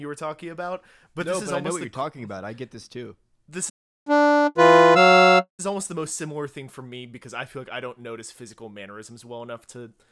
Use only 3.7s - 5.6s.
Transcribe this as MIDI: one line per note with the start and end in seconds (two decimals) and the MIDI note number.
4.09 4.47 62
4.58 4.94 52
4.58 4.94 65
4.58 4.94 71
4.96 5.38 54
4.96 5.38 77
4.96 5.38 88